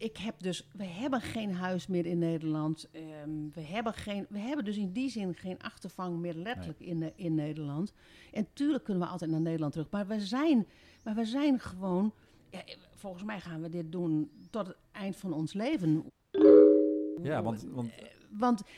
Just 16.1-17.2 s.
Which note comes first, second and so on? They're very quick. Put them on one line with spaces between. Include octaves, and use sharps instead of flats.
G4 D#4 G#4 C#5 B4